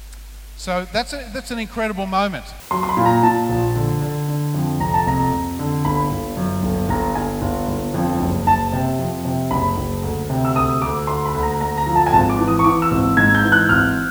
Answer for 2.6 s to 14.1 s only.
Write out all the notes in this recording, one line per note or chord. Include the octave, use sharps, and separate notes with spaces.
F#3 C6
C6
B5
A#2
A#5
A#2 A5
A#1
D3
D3
D3
F2
F1 A#5
A5
F1 A#5
F1
D3
G1 B5
G1
F#2
G1
G1 A#5
G1 G#5
G1
G1
F2
F#1
F#1 A5
C3
F2
C3
F#1 B5
F#1
D2
C3
E6
D2 D#6
D2 D6
D2 C6
B5
D2
A#5
D2 A#5
A#5
F3
A5
G#5
G#1 A5
D6
E3
D#6
C#6
E3 D6
E6
G#1
G#2 G#6
G6
E3
F#6
G#1 F6